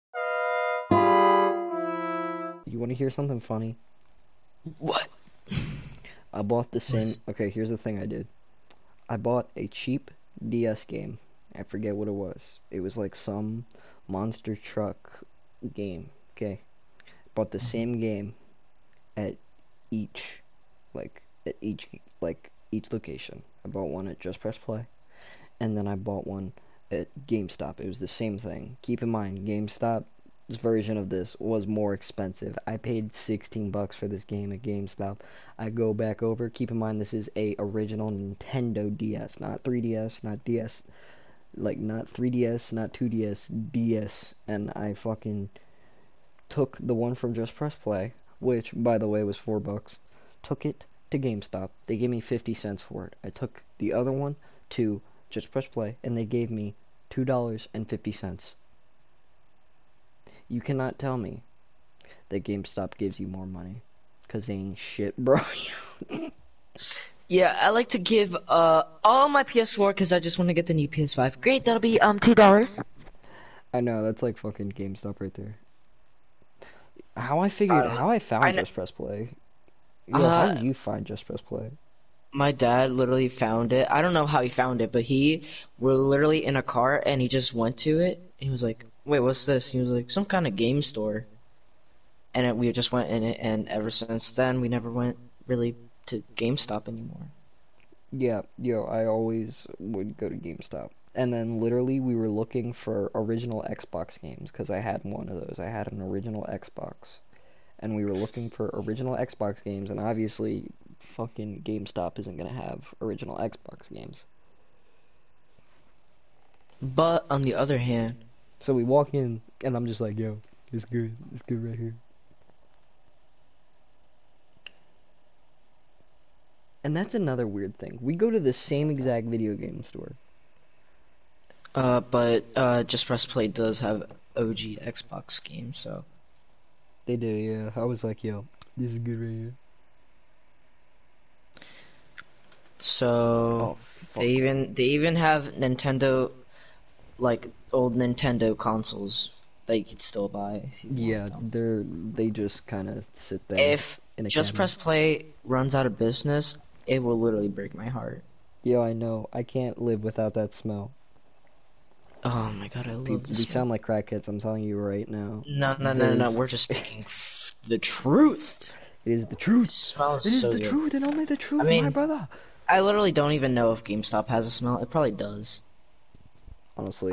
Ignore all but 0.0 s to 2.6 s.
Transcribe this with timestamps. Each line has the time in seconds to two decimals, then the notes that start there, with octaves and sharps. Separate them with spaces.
0.15 B4 D#5 F5
0.91 G3 F4 G#4 B5
1.70 F3 E4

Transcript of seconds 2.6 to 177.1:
you want to hear something funny? What? I bought the same. Okay, here's the thing I did. I bought a cheap DS game. I forget what it was. It was like some monster truck game. Okay, bought the mm-hmm. same game at each, like at each like each location. I bought one at Just Press Play, and then I bought one at GameStop. It was the same thing. Keep in mind, GameStop's version of this was more expensive. I paid 16 bucks for this game at GameStop. I go back over. Keep in mind this is a original Nintendo DS, not 3DS, not DS, like not 3DS, not 2DS, DS, and I fucking took the one from Just Press Play, which by the way was 4 bucks. Took it to GameStop. They gave me 50 cents for it. I took the other one to Just Press Play and they gave me $2.50 you cannot tell me that GameStop gives you more money, cause they ain't shit, bro. Yeah, I like to give uh all my PS4 because I just want to get the new PS5. Great, that'll be um two dollars. I know that's like fucking GameStop right there. How I figured, Uh, how I found I Just Press Play. Yo, Uh, how did you find Just Press Play? My dad literally found it. I don't know how he found it, but he were literally in a car and he just went to it. And he was like, "Wait, what's this?" He was like, "Some kind of game store." And it, we just went in it, and ever since then, we never went really to GameStop anymore. Yeah, yo, I always would go to GameStop. And then literally we were looking for original Xbox games because I had one of those. I had an original Xbox. And we were looking for original Xbox games and obviously fucking GameStop isn't going to have original Xbox games. But on the other hand, So we walk in and I'm just like, "Yo, it's good. It's good right here." And that's another weird thing. We go to the same exact video game store. Uh, but uh, Just Press Play does have OG Xbox games, so They do, yeah. I was like, yo, this is good right here. so Oh, they even they even have Nintendo, like old Nintendo consoles that you could still buy. If you want Yeah, they're they just kind of sit there. If Just cabinet. Press Play runs out of business, it will literally break my heart. Yeah, I know. I can't live without that smell. Oh my god, I love People, this. we sound like crackheads. I'm telling you right now. No, no, no, no, There's- We're just speaking the truth. It is the It truth. smells It is so the good. truth and only the truth, I mean- my brother. I literally don't even know if GameStop has a smell. It probably does. Honestly,